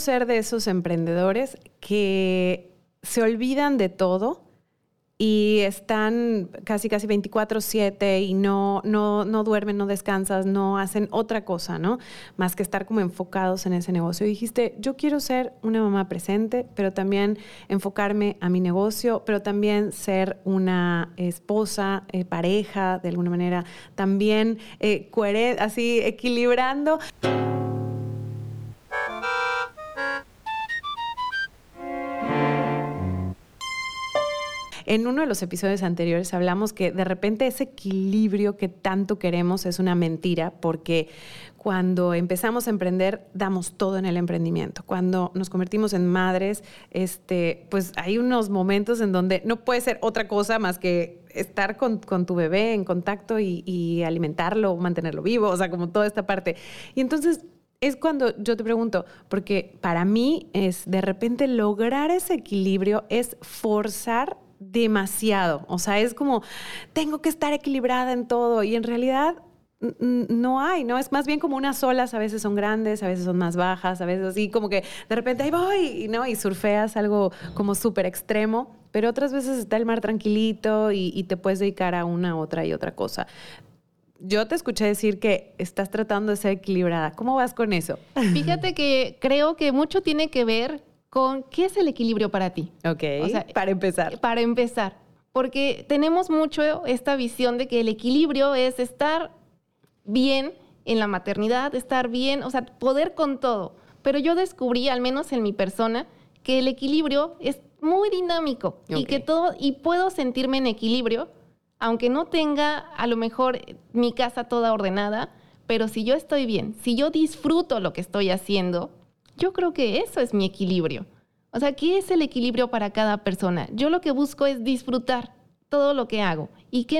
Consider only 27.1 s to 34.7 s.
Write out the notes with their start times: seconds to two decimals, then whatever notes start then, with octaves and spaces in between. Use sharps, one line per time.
27.23 A2 D3 C4 C#4 F#4 G#4
28.92 A4 B4 C#5 D5 F#5 G5
29.08 A3 F4 D6
29.22 A#4 B4 G5 D6 E6 F6
29.78 D#5
29.96 C#4 A#4 C5 C#5 A#5 B5
30.46 A5
30.69 A#6
30.83 D6
30.97 A#5
31.17 B5
31.32 G6
31.75 C#4 F4 C5
32.22 D3 A#3
32.96 F#2
33.61 C6
34.15 D5